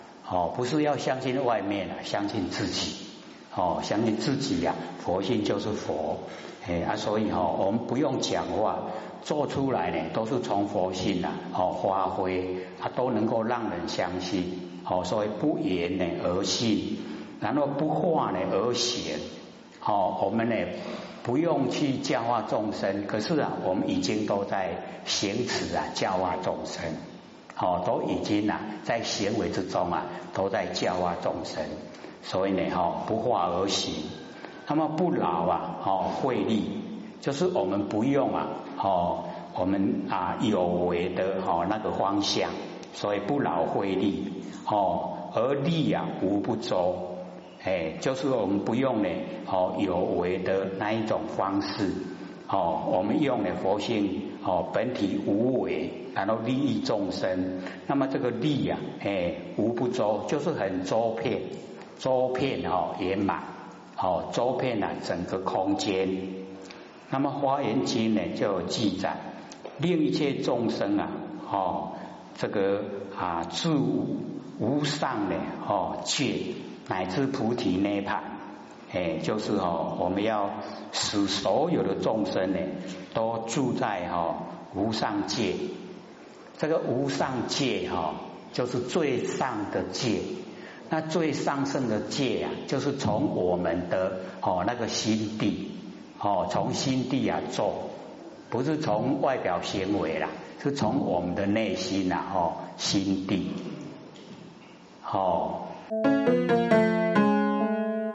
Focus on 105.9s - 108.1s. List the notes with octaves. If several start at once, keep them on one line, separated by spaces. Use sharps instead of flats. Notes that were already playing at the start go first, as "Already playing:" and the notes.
Already playing: A3
C#4
F3 B3
A#3
F3 A3
G#3 C#4
A3